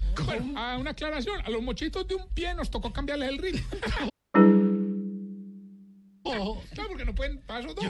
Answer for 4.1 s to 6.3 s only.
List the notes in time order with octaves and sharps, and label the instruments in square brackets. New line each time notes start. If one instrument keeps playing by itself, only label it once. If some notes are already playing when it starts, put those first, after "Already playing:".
[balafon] F#3 G3 D4 E4 G#4 B4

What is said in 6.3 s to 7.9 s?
Claro, porque no pueden paso doble.